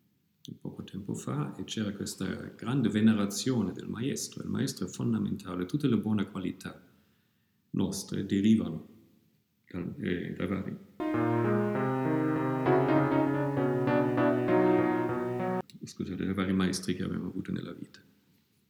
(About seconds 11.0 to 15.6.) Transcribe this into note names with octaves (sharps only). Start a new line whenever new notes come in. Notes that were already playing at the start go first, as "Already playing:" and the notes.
Already playing: D#4 F4
A#2
G#3
C3
D#3
C3
C#3 E4 F#4
D#4 F4
C#3
C#4 D#4
C#3
D4
B2 C#4
B2 D4
B2 D4 E4
F#3 D#4 F4
B2
B2
F#3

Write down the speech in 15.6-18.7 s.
scusate, dai vari maestri che abbiamo avuto nella vita.